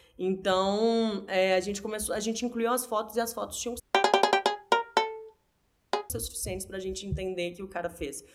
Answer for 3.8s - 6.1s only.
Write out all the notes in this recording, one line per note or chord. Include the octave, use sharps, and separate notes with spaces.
G4
G#4
G4
G#4
G4
G#4
A#4
A4
G#4